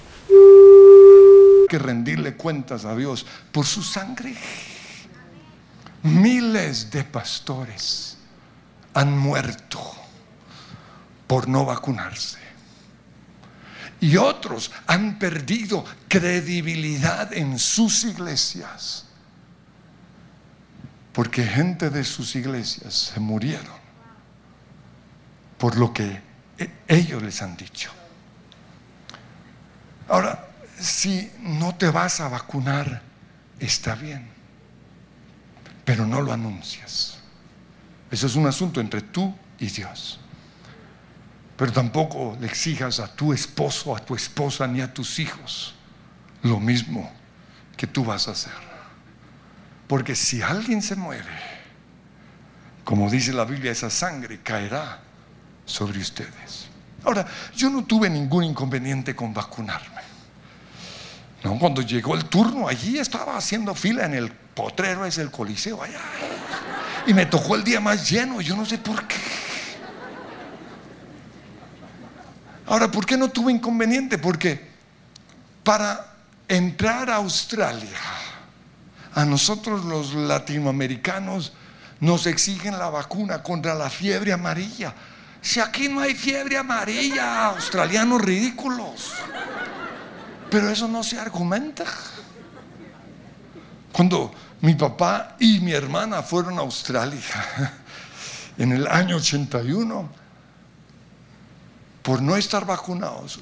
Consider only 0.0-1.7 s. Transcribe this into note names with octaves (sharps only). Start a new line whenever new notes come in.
G4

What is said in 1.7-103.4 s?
que rendirle cuentas a Dios por su sangre. Miles de pastores han muerto por no vacunarse. Y otros han perdido credibilidad en sus iglesias. Porque gente de sus iglesias se murieron por lo que e-, ellos les han dicho. Ahora, si no te vas a vacunar, está bien, pero no lo anuncias. Eso es un asunto entre tú y Dios. Pero tampoco le exijas a tu esposo, a tu esposa, ni a tus hijos lo mismo que tú vas a hacer. Porque si alguien se muere, como dice la Biblia, esa sangre caerá sobre ustedes. Ahora, yo no tuve ningún inconveniente con vacunarme. No, cuando llegó el turno, allí estaba haciendo fila en el potrero, es el coliseo allá. Y me tocó el día más lleno, yo no sé por qué. Ahora, ¿por qué no tuve inconveniente? Porque para entrar a Australia, a nosotros los latinoamericanos nos exigen la vacuna contra la fiebre amarilla. Si aquí no hay fiebre amarilla, australianos ridículos. Pero eso no se argumenta. Cuando mi papá y mi hermana fueron a Australia en el año 81, por no estar vacunados,